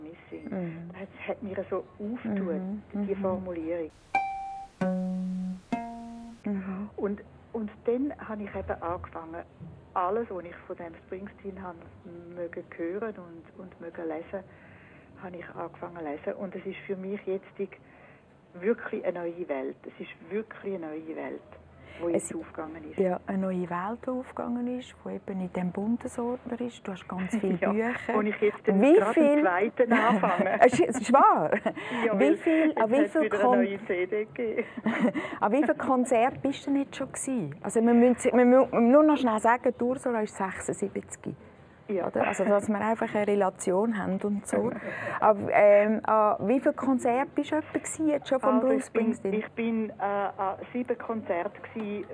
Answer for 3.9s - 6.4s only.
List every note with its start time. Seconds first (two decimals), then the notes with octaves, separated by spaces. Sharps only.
4.15 G5
4.81 F#3
5.72 A#3